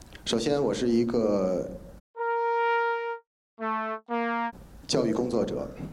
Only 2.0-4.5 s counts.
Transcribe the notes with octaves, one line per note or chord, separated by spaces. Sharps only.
A#4
A3
A#3